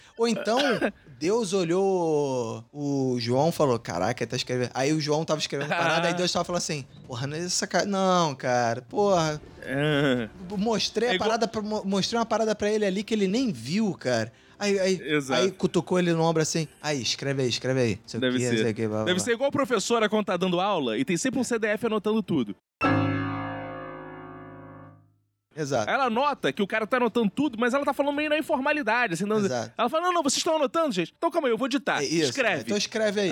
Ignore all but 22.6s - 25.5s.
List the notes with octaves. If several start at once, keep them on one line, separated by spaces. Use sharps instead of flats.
G#1 C#4 E6 E7